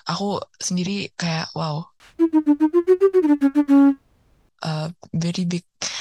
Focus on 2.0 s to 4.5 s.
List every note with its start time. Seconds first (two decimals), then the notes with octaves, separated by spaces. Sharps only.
2.19 E4
2.33 D#4
2.47 D4
2.60 D#4
2.73 F4
2.87 F#4
3.01 G4
3.14 F#4
3.23 D#4
3.28 D4
3.41 C#4
3.55 D4
3.68 C#4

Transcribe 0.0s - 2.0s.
Aku sendiri kayak wow,